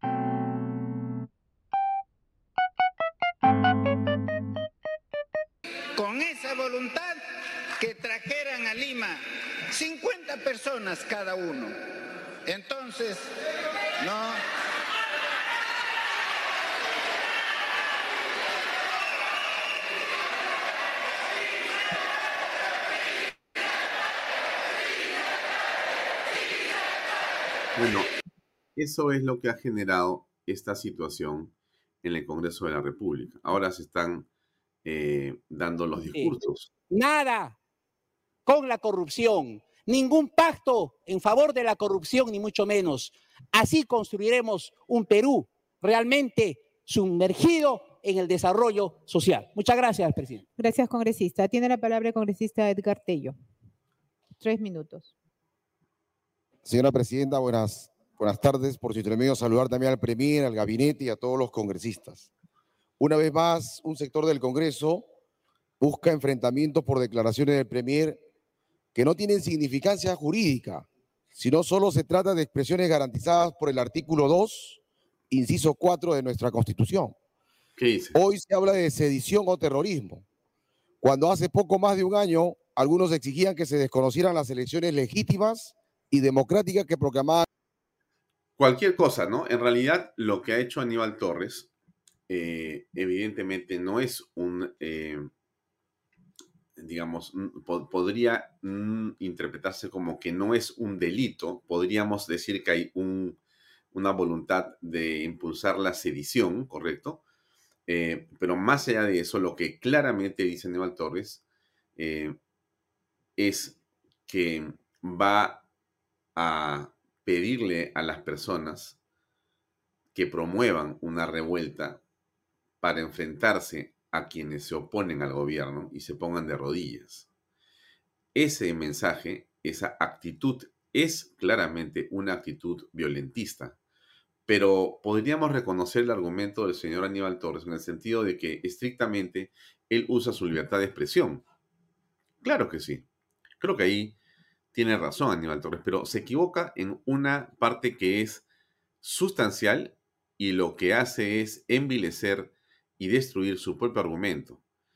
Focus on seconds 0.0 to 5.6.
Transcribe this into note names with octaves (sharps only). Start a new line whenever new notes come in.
B2 F#3 A3 C4 G5
G5
F#5
F#5
E5
F5
G#2 F3 A3 C4 G5
F#5
C#5
D5
D#5
D#5
D#5
D5
D#5